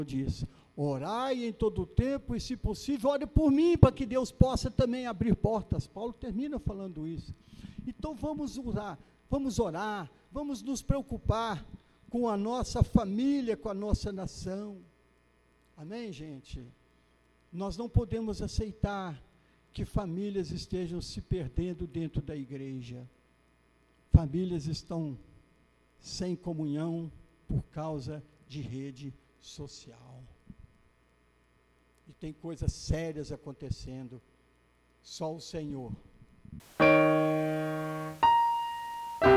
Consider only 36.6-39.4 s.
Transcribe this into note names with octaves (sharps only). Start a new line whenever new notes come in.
D#3 C#5 D7
A#5
C2 G4 E5